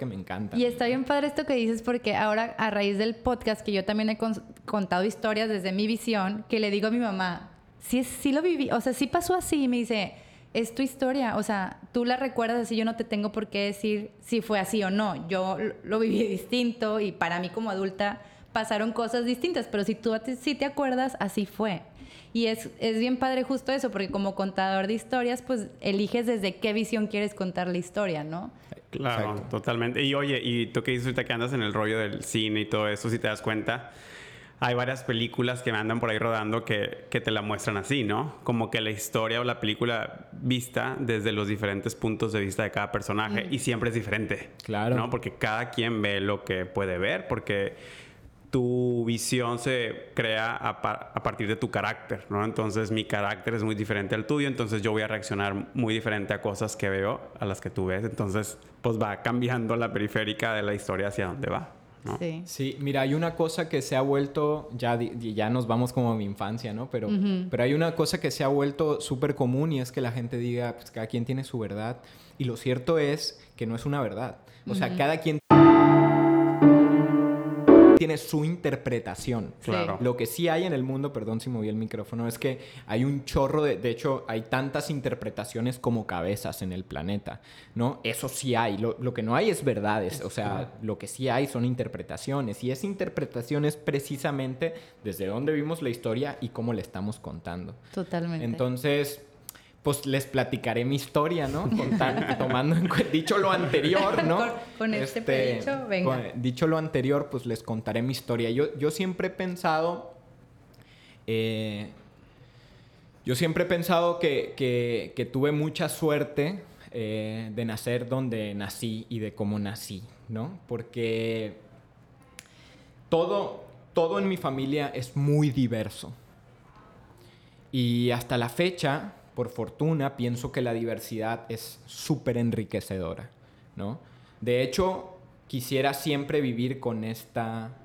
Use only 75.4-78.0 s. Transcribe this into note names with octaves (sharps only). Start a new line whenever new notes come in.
D2 E4 A5 D#6
D3 D#3 D4
A3 C#4 D4 E4 F#4